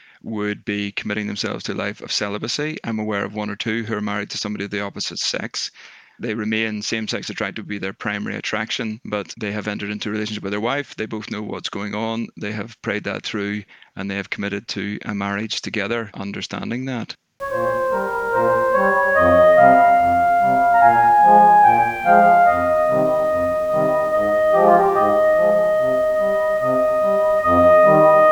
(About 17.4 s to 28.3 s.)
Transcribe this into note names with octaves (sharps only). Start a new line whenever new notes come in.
C#5
A#2 C5
G3 A#4
A#2 C5
G3 C#5
F2 D#5
C3 G3 F5
F2
C3 G3
A#5
A#2 G#5
F3 G#3
A#2 G5
F3 G#3 F5
F2 D#5
C3 D#3 G3
F2
C3 D#3 G3
G#2 D#5
F3 G#3 G4
F4
G4
G#2 D#5
F3 G#3
C3
G3
C3 D#5
G3
F2 D#5
D#3 G3